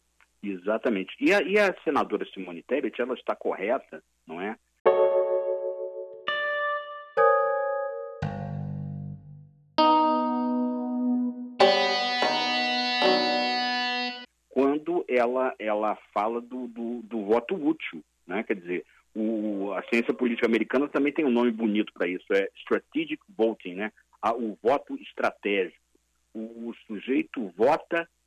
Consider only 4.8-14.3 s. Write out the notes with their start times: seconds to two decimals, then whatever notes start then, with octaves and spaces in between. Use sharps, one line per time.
4.86 F#4 A4 C#5 D#5
6.28 D5
7.17 A#4 C5 C#5 G#5 D#6 G#6
8.22 G1
9.78 B3 D#4
11.60 G3 B3 G4 C#5
12.22 D#3 D#4
13.02 D#3 F#3 D4